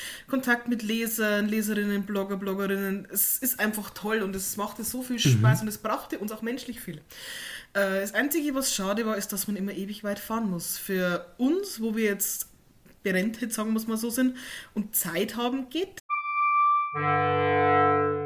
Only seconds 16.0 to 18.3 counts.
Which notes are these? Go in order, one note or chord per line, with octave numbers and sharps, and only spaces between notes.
D6
G2 D3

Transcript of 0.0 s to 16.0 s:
Kontakt mit Lesern, Leserinnen, Blogger, Bloggerinnen. Es ist einfach toll und es machte so viel Spaß mhm. und es brauchte uns auch menschlich viel. Äh, das Einzige, was schade war, ist, dass man immer ewig weit fahren muss. Für uns, wo wir jetzt berentet, sagen wir mal so sind, und Zeit haben, geht